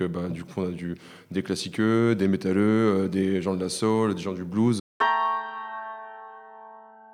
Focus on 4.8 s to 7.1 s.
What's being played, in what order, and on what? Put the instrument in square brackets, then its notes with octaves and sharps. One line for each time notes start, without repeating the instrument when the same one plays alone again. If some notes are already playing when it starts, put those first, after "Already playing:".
[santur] A3 G5 A#5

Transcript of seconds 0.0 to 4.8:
euh, bah, du coup, on a du, des classiqueux, des métalleux, euh, des gens de la soul, des gens du blues.